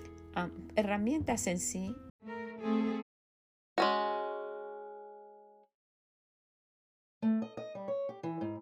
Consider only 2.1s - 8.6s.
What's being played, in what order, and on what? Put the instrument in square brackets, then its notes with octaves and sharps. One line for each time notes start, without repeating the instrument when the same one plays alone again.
[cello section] A3 A#4
A3 C4 G#4 A4
[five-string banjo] G#3 C#4 F#4
[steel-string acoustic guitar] A3
D#5
D#5
G3
C#5
G4
E3
G#2